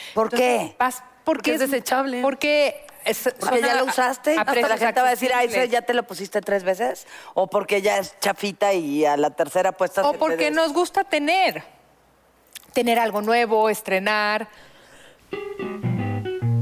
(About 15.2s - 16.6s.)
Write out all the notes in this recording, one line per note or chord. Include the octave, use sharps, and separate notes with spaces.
G4 G#4
G#3 A#3 F#4 G4
B2 F3 G3
G#2 B3 G4
F#4
A#2